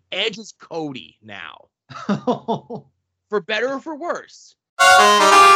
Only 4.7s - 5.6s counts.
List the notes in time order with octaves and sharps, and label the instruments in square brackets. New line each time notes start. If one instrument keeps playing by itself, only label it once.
[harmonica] C#5 F5 F#5
G#3
G3 D#4
F4 G4 G#4